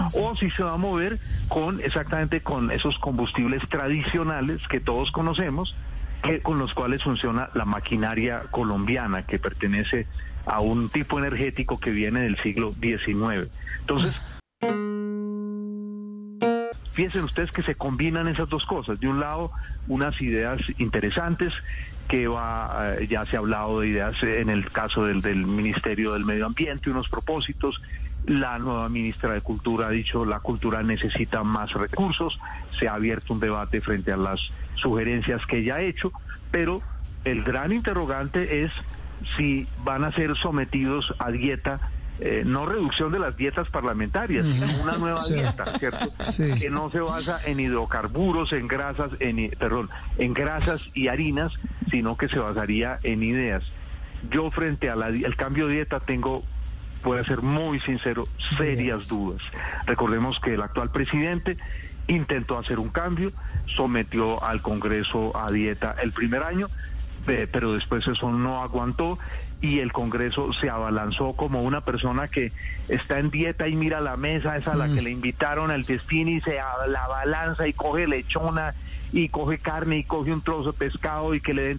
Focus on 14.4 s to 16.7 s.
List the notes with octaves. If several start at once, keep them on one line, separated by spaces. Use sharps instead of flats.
A#3
G#3
A#3